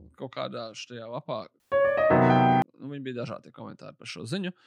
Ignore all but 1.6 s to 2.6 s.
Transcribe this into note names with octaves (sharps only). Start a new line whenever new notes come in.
C#5
D5
D#5
C3 D#3 F#3 B3 E5
G5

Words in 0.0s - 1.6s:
kaut kādā šajā lapā.